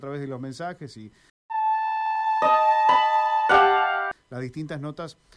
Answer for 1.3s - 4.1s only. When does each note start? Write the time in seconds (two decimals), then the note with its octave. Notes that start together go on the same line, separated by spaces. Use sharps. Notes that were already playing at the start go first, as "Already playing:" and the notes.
1.51 A5
2.42 D#5
2.89 B5
3.49 G4 F5 F#5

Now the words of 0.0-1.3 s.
través de los mensajes y